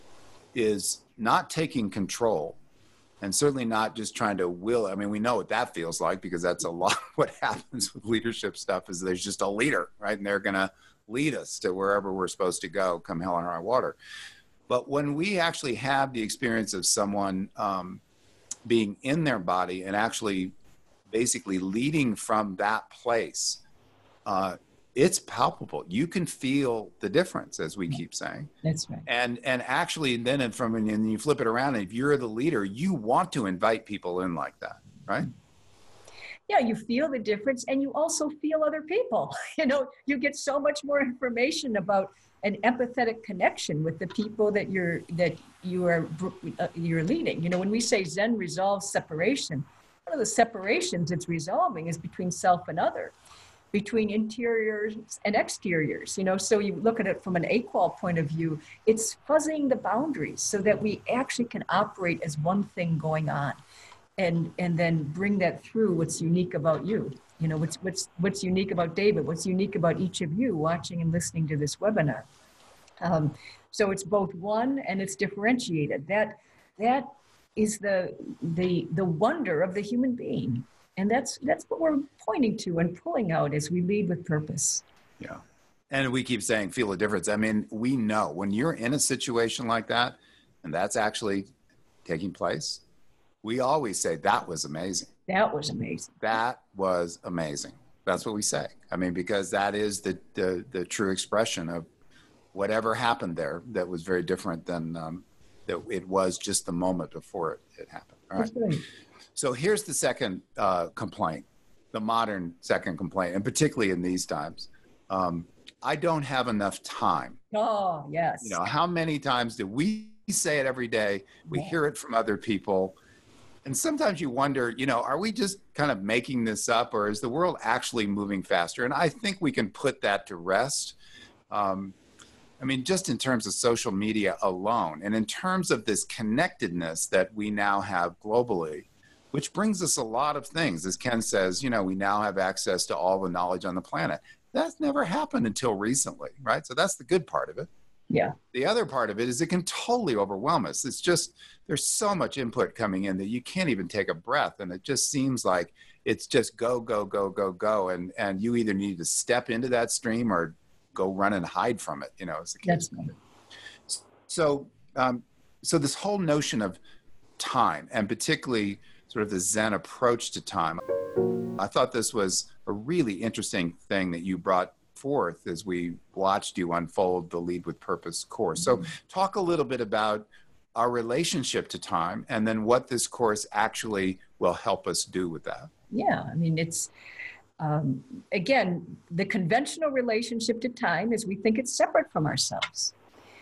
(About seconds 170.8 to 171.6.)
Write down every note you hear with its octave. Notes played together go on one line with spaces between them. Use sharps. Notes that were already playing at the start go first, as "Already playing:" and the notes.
Already playing: C5
A#4 C#5
A#2 F3 F#4 A#4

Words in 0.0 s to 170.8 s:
is not taking control and certainly not just trying to will i mean we know what that feels like because that's a lot what happens with leadership stuff is there's just a leader right and they're going to lead us to wherever we're supposed to go come hell or high water but when we actually have the experience of someone um, being in their body and actually basically leading from that place uh, it's palpable. You can feel the difference, as we keep saying. That's right. And and actually, then and from and you flip it around, and if you're the leader, you want to invite people in like that, right? Yeah, you feel the difference, and you also feel other people. You know, you get so much more information about an empathetic connection with the people that you're that you are uh, you're leading. You know, when we say Zen resolves separation, one of the separations it's resolving is between self and other between interiors and exteriors you know so you look at it from an AQAL point of view it's fuzzing the boundaries so that we actually can operate as one thing going on and and then bring that through what's unique about you. You know what's what's what's unique about david? What's unique about each of you watching and listening to this webinar? Um, so it's both one and it's differentiated. That that is the the the wonder of the human being. And that's that's what we're pointing to and pulling out as we lead with purpose. Yeah. And we keep saying feel a difference. I mean we know when you're in a situation like that and that's actually taking place we always say that was amazing that was amazing that was amazing that's what we say i mean because that is the the, the true expression of whatever happened there that was very different than um, that it was just the moment before it, it happened all right. right. So here's the second uh, complaint, the modern second complaint, and particularly in these times. Um, I don't have enough time. Oh, yes. You know, how many times do we say it every day? We yeah. hear it from other people. And sometimes you wonder, you know, are we just kind of making this up or is the world actually moving faster? And I think we can put that to rest. Um, I mean, just in terms of social media alone, and in terms of this connectedness that we now have globally, which brings us a lot of things. As Ken says, you know, we now have access to all the knowledge on the planet. That's never happened until recently, right? So that's the good part of it. Yeah. The other part of it is it can totally overwhelm us. It's just there's so much input coming in that you can't even take a breath, and it just seems like it's just go, go, go, go, go, and and you either need to step into that stream or go run and hide from it. You know, as the case. Right. So, um, so this whole notion of time, and particularly sort of the Zen approach to time.